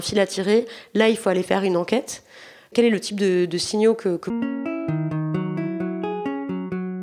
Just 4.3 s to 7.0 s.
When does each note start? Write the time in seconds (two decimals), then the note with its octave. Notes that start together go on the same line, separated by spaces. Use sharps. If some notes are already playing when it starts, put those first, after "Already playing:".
Already playing: A#3
4.42 C#4
4.66 E4
4.88 D#3
5.11 D#3
5.34 F#3
5.57 E4
5.80 F#3
6.04 G#4
6.26 C#4
6.49 F#3
6.72 F#3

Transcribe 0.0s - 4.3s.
un fil à tirer, là il faut aller faire une enquête? Quel est le type de, signaux que,